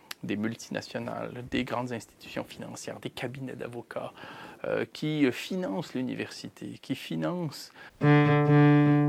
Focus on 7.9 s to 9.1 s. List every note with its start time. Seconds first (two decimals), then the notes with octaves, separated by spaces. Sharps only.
8.02 D3
8.47 D3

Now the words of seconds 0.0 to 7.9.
des multinationales, des grandes institutions financières, des cabinets d'avocats euh, qui financent l'université, qui financent